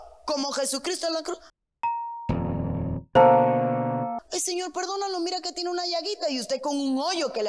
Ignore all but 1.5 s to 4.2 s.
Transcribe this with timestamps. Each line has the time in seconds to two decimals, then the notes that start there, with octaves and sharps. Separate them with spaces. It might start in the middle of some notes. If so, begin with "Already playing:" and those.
1.83 A#5
2.29 D#1 F2
3.15 B2 D3 A#3 A4 C5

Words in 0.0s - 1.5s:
como Jesucristo en la cruz.